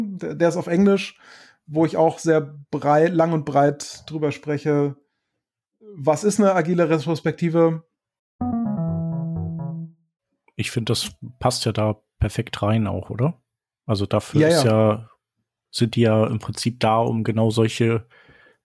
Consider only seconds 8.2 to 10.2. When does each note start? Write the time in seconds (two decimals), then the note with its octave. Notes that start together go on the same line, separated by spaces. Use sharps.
8.41 F#2 B3
8.53 A#3
8.65 C#3 G#3
8.77 E3
8.88 F#2
9.12 C#3
9.36 F#2
9.59 C#3